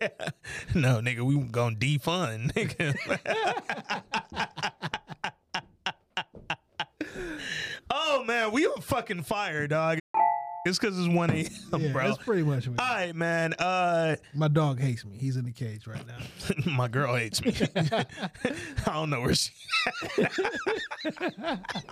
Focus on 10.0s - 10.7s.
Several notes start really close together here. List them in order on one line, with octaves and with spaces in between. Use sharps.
A5 G#5 F5